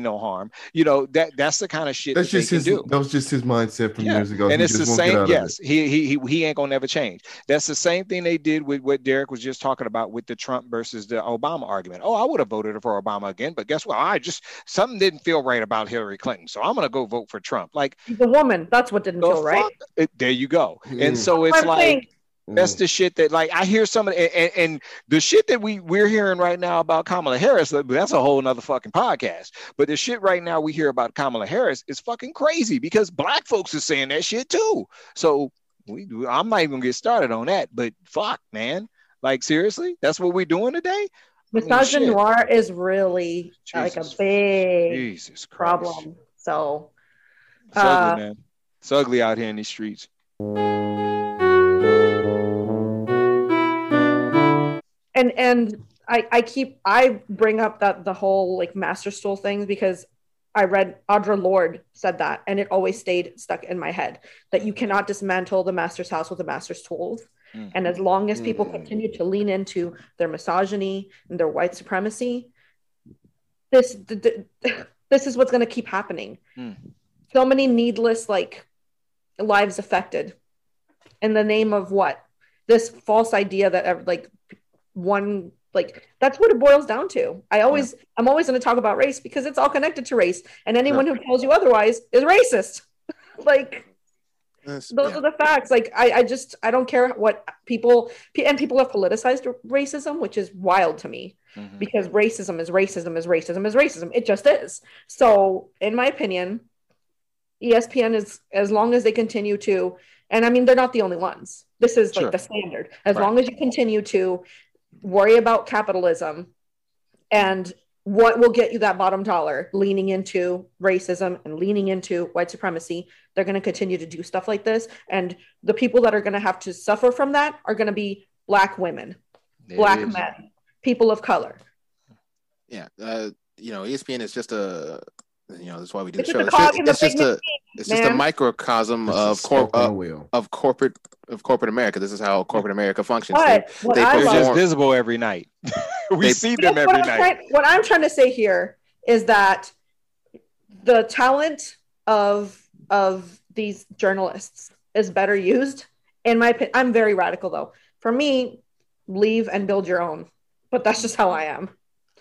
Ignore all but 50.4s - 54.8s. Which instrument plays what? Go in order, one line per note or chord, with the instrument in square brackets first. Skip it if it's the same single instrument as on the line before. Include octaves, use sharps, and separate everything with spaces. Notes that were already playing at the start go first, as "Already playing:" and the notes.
Already playing: [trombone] G#2
[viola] G#4
G#4
[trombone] F#2 [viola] F#4
[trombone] G#2 [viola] A4
[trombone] G#2
A2
[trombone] B2 [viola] F#4
[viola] E4
[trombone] B2 [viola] D4
[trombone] D3 [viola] E4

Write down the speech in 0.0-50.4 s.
no harm. You know, that that's the kind of shit That's that they just can his. do. That was just his mindset from Yeah, years ago. and He it's the just won't get out same. of Yes, it. he, he he he ain't gonna never change. That's the same thing they did with what Derek was just talking about with the Trump versus the Obama argument. Oh, I would have voted for Obama again, but guess what? I just something didn't feel right about Hillary Clinton, so I'm gonna go vote for Trump. Like, the woman, that's what didn't the right. It- there you go. Mm. And so it's I'm like. saying, That's the shit that like I hear some of the, and, and the shit that we we're hearing right now about Kamala Harris. That's a whole nother fucking podcast. But the shit right now we hear about Kamala Harris is fucking crazy because black folks are saying that shit too. So we I'm not even gonna get started on that. But fuck, man, like seriously, that's what we're doing today. misogynoir is really like a big Jesus problem. So It's ugly, Uh, man. It's ugly out here in these streets.